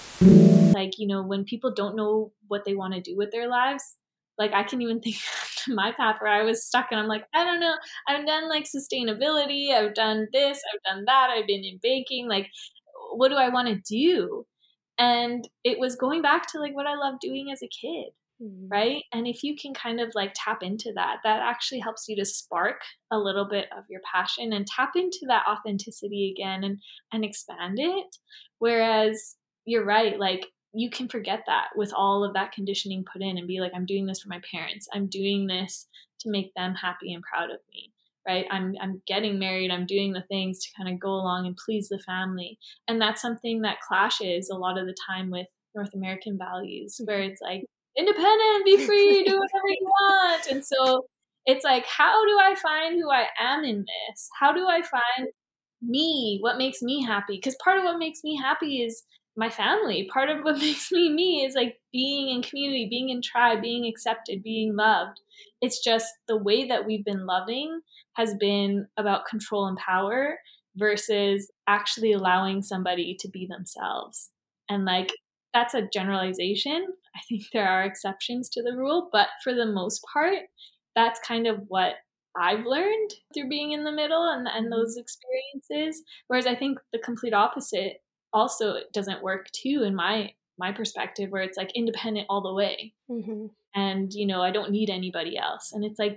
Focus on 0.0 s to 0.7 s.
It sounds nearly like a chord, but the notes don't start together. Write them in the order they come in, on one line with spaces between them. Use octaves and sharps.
F#3 G3 A3 E3